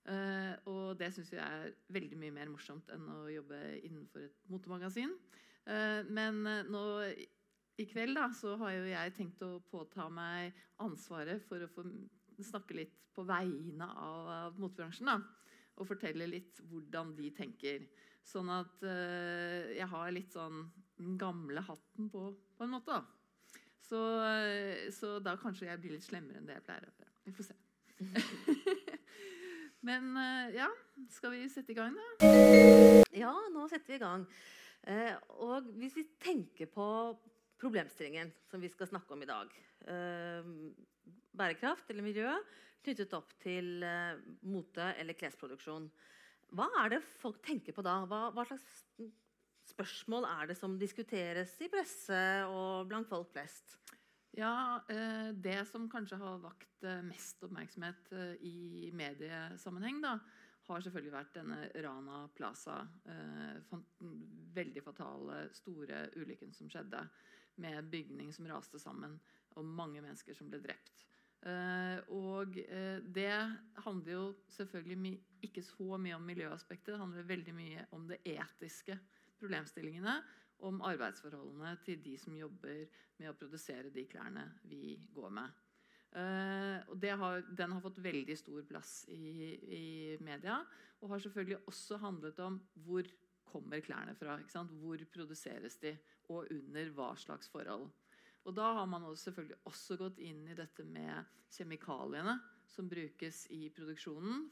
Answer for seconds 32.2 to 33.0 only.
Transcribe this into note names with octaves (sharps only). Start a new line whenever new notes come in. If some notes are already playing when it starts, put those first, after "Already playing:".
Already playing: G#3 D#4 C#5 D#5
B4
G#3 A#4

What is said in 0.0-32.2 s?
og det syns jeg er veldig mye mer morsomt enn å jobbe innenfor et motemagasin. men nå i kveld da, så har jo jeg tenkt å påta meg ansvaret for å få snakke litt på vegne av, motebransjen. da og fortelle litt hvordan de tenker. Sånn at uh, jeg har litt sånn den gamle hatten på, på en måte. da. Så, uh, så, da kanskje jeg blir litt slemmere enn det jeg pleier å være. Vi får se. Men uh, ja, skal vi sette i gang, da?